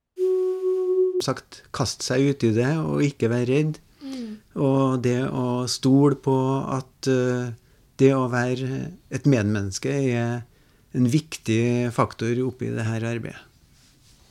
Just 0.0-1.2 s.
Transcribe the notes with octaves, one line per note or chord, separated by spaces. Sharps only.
F#4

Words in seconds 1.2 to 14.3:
sagt, kaste seg ut i det og ikke være redd. Og det å stole på at eh, det å være et medmenneske er en viktig faktor oppi det her arbeidet.